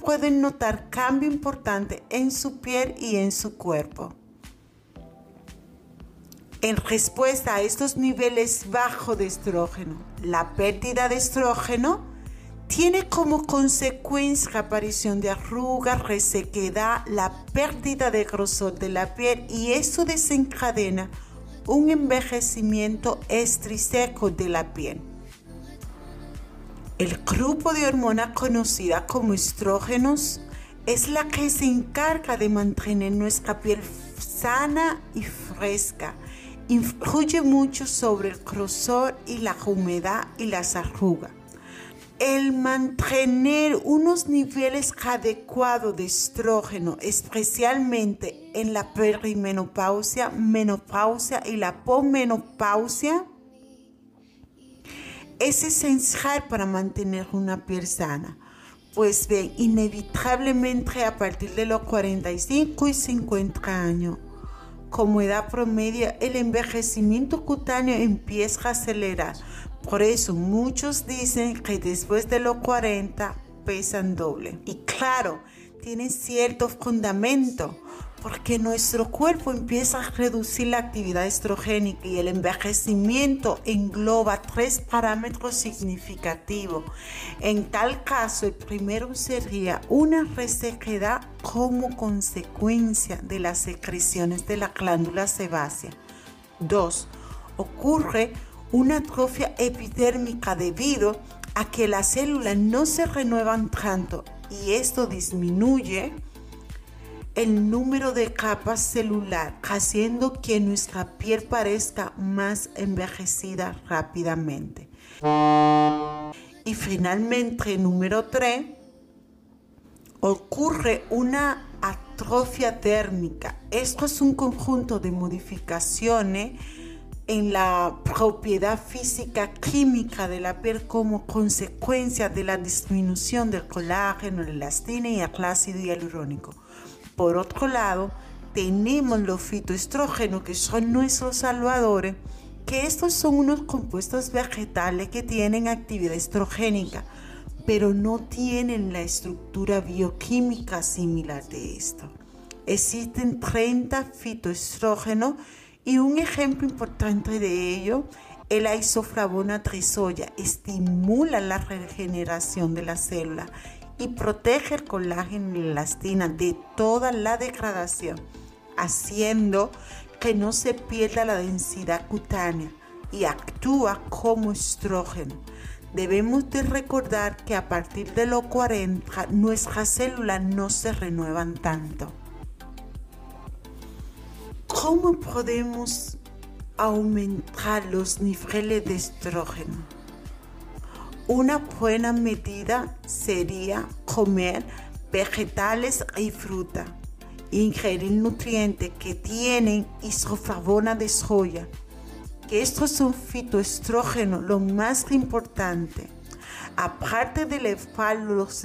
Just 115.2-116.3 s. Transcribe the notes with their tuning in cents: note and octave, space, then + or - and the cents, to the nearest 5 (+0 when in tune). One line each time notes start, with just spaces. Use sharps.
D3 +45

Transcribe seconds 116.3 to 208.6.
Y finalmente, número 3, ocurre una atrofia térmica. Esto es un conjunto de modificaciones en la propiedad física química de la piel como consecuencia de la disminución del colágeno, la elastina y el ácido hialurónico. Por otro lado, tenemos los fitoestrógenos que son nuestros salvadores, que estos son unos compuestos vegetales que tienen actividad estrogénica, pero no tienen la estructura bioquímica similar de esto. Existen 30 fitoestrógenos y un ejemplo importante de ello es la isoflavona trisoya. Estimula la regeneración de la célula y protege el colágeno y la elastina de toda la degradación, haciendo que no se pierda la densidad cutánea y actúa como estrógeno. Debemos de recordar que a partir de los 40 nuestras células no se renuevan tanto. ¿Cómo podemos aumentar los niveles de estrógeno? Una buena medida sería comer vegetales y fruta, ingerir nutrientes que tienen isoflavona de soya, que estos son fitoestrógenos, lo más importante. Aparte de elevar los